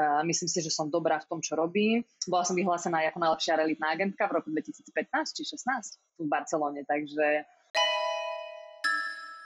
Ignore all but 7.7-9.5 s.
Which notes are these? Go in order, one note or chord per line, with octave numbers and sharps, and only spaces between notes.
D#5 E5 G#5 B5
E6 G#6 A6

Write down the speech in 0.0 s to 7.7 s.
myslím si, že som dobrá v tom, čo robím. Bola som vyhlásená ako najlepšia realitná agentka v roku 2015 či 16 v Barcelone, takže